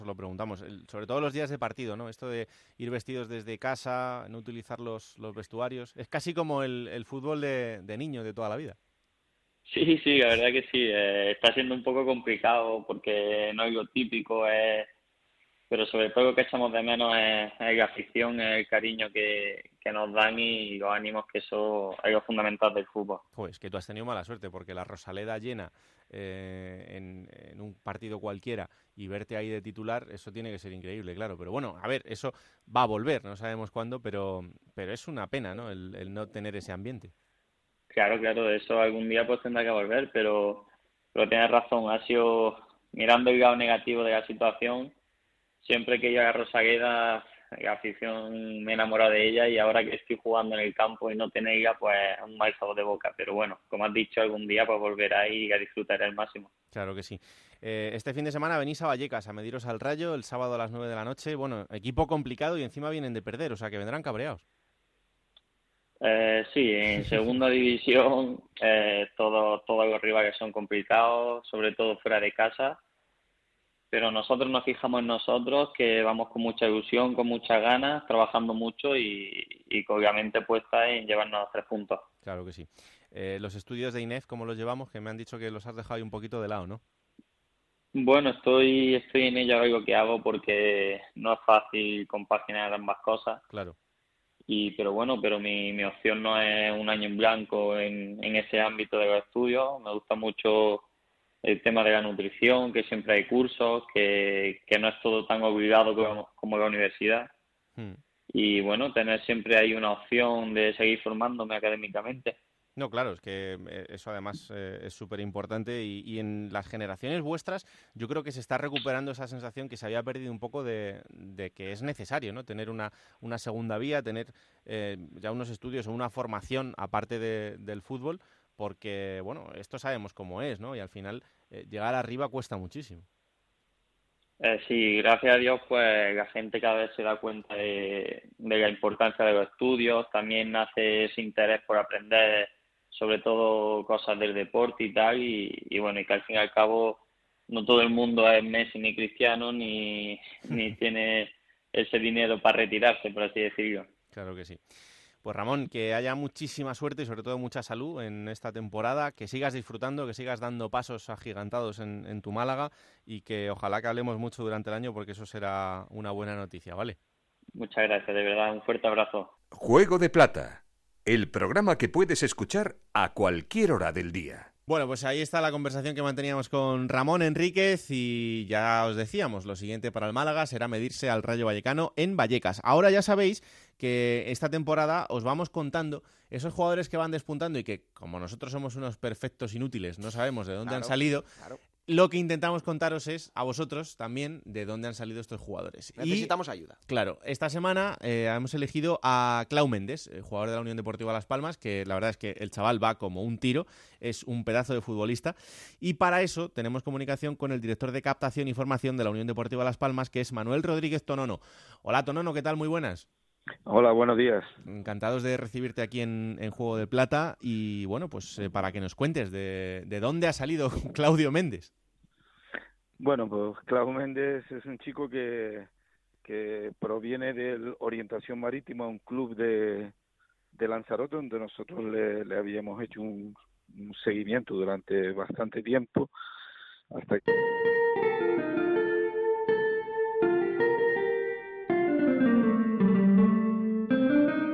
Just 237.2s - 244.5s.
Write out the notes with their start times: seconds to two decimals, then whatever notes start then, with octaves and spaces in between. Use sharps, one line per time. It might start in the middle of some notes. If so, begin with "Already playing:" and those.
237.28 A#4
237.65 A#4
237.96 G4
238.03 A4
238.20 F4
238.38 D#4
238.57 F4
238.76 A4
239.49 A4
240.22 F4
240.41 G4
240.60 A#4
240.78 A#4
240.96 G4
241.70 F4
241.88 D4
241.99 D4
242.07 C4
242.20 C4
242.26 A#3
242.43 A3
242.80 G3
242.88 A3
242.95 G3
243.18 A3
243.91 C4
244.10 D4
244.28 D#4